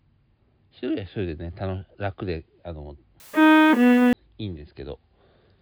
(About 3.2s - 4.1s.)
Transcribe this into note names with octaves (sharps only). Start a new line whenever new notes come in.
D#4
B3